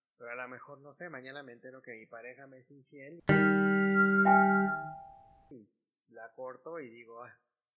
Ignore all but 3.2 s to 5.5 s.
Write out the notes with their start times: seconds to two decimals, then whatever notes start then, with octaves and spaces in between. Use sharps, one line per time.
3.29 D#3 G3 F6
4.25 E5 G5 G#5